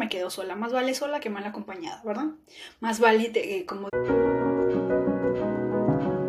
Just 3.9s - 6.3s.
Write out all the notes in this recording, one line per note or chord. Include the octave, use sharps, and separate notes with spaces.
B2 B4
A#3 C#4 A#4
B2
A#3 C#4
B2 A#4
F#3 C#4
B2 B4 D#5
F#3 C#4
B2 B4
G#3 B3 D#4
B2
G#3 B3 D#4
C#3
F#3 C#4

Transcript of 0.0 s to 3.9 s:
me quedo sola. Más vale sola que mal acompañada, ¿verdad? Más vale, eh, como